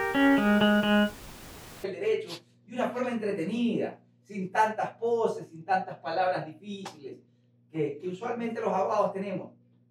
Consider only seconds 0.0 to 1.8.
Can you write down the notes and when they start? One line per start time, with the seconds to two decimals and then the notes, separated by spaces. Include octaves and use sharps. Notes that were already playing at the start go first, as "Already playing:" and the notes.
Already playing: G4 A#4
0.15 C#4
0.38 G#3
0.61 G#3
0.83 G#3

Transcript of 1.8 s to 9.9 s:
el derecho de una forma entretenida, sin tantas poses, sin tantas palabras difíciles que, que usualmente los abogados tenemos.